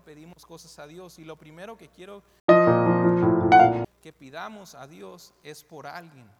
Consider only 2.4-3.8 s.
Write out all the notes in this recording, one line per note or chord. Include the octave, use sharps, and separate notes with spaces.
F3 D#5
A#2
F3
F3
A2
A2
F#5
A#2 F5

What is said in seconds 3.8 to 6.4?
que pidamos a Dios es por alguien.